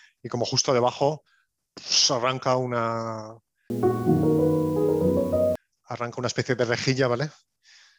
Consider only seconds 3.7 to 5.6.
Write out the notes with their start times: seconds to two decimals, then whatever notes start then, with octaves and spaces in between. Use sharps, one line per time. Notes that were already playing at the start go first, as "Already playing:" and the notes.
Already playing: A#2 G#3 B3
3.83 F#4
4.06 F#2 D#3 A#3 F#4
4.23 A#4
4.39 B4
4.76 G#4
4.89 A#4
5.01 F#2 F3 B3 B4
5.17 C#5
5.32 D#5